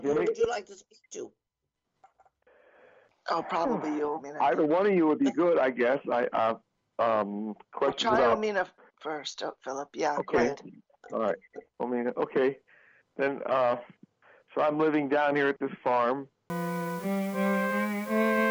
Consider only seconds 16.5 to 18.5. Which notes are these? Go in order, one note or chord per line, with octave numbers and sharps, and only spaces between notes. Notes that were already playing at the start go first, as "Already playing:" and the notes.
Already playing: F3 B4
G3
G3 C5
G#3
A3 C5